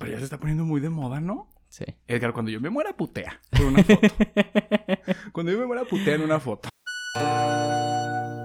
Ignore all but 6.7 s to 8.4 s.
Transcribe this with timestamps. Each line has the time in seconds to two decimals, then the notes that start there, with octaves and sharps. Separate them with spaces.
6.87 F#6
7.15 A#2 D3 F#5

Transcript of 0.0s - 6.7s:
Pero ya se está poniendo muy de moda, ¿no? Sí. Edgar, cuando yo me muera, putea por una foto. cuando yo me muera, putea en una foto.